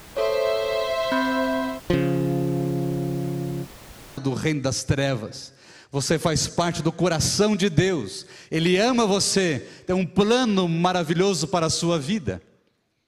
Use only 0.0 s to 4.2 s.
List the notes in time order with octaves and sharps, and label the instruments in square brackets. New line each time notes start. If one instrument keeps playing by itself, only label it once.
[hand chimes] A4 C#5 [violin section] C5 E5
[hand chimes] C4 B5 G6
[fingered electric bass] C#3 F3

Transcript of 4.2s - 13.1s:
do reino das trevas você faz parte do coração de Deus. Ele ama você, tem um plano maravilhoso para a sua vida.